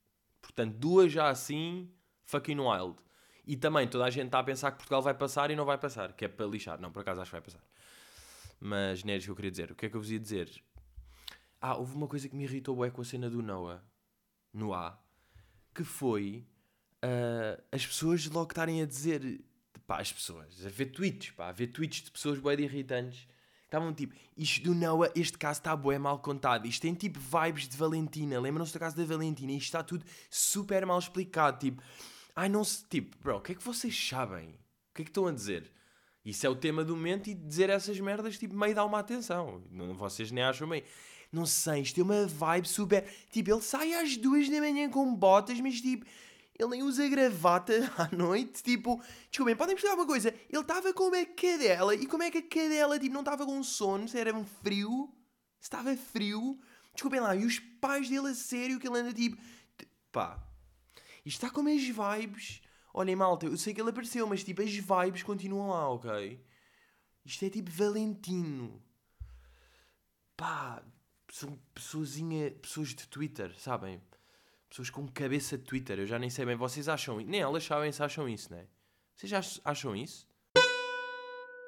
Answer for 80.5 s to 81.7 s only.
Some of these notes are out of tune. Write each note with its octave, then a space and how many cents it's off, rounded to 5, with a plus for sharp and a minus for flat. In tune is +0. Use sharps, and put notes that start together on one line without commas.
B4 +5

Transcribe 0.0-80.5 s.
Portanto, duas já assim, fucking wild. E também toda a gente está a pensar que Portugal vai passar e não vai passar, que é para lixar. Não, por acaso acho que vai passar. Mas não é isso que eu queria dizer. O que é que eu vos ia dizer? Ah, houve uma coisa que me irritou bué com a cena do Noah, no A, que foi ah, as pessoas logo estarem a dizer, pá, as pessoas, a ver tweets, pá, a ver tweets de pessoas de irritantes, estavam tipo, isto do Noah, este caso está bué mal contado, isto tem tipo vibes de Valentina, lembram-se do caso da Valentina, isto está tudo super mal explicado, tipo, ai não se, tipo, bro, o que é que vocês sabem? O que é que estão a dizer? Isso é o tema do momento e dizer essas merdas, tipo, meio dá uma atenção. Não, vocês nem acham bem. Não sei, isto tem uma vibe super. Tipo, ele sai às duas da manhã com botas, mas tipo, ele nem usa gravata à noite. Tipo, desculpem, podem perceber uma coisa? Ele estava com uma cadela e como é que a cadela, tipo, não estava com sono? Se era um frio? Se estava frio? Desculpem lá, e os pais dele a sério que ele anda tipo. Pá, isto está com umas vibes. Olhem, malta, eu sei que ele apareceu, mas tipo, as vibes continuam lá, ok? Isto é tipo Valentino. Pá, são pessoas de Twitter, sabem? Pessoas com cabeça de Twitter, eu já nem sei bem. Vocês acham Nem elas sabem se acham isso, não é? Vocês já acham isso?